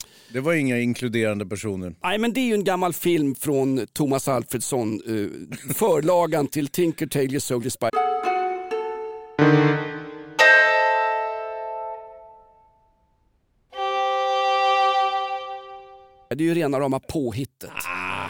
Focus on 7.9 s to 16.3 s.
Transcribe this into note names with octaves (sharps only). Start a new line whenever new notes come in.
G#4 A4 F#5
F4 F#4 F#5
A4
D3 D#3
A4 C5 D#5 E5
G4 C5